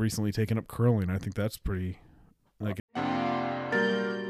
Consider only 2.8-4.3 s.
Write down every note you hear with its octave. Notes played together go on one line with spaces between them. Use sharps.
F2 C3 A#3 D4 F4 G4 F#5
A#2 F#3 G3 A#3 A#4 G6 A6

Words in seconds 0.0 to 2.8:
recently taken up curling i think that's pretty like